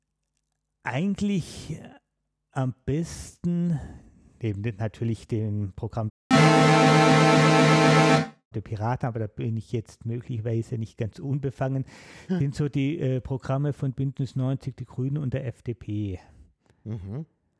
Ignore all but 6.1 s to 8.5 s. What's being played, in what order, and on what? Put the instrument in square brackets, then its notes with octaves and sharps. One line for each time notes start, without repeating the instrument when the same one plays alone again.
[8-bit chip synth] D#3 A3 C4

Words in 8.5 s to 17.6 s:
der Piraten, aber da bin ich jetzt möglicherweise nicht ganz unbefangen, hm. sind so die äh, Programme von Bündnis 90, die Grünen und der FDP. Mhm.